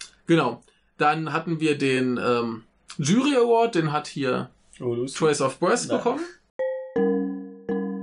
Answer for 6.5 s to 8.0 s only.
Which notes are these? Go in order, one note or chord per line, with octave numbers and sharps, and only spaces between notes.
C5
G3 C#4 A#4
G3 C#4 A#4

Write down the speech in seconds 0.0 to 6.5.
Genau. Dann hatten wir den ähm, Jury Award, den hat hier Oh. Trace of Breath bekommen.